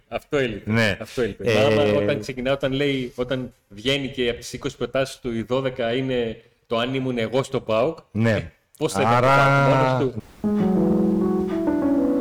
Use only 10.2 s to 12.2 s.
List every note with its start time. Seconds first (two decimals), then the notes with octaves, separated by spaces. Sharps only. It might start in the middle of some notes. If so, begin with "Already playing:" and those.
10.44 G#3
10.60 F#3
10.75 E3
10.90 G#3
11.21 F#4
11.51 E4
11.67 D4
11.82 C#4
11.97 B3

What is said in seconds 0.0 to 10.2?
Αυτό έλειπε. Ναι. Αυτό έλειπε. Ε, Άμα όταν ξεκινάει, όταν λέει, όταν βγαίνει και από τις 20 προτάσεις του οι 12 είναι το αν ήμουν εγώ στο ΠΑΟΚ. Ναι. Πώς θα ήταν το Άρα, ΠΑΟΚ μόνος του.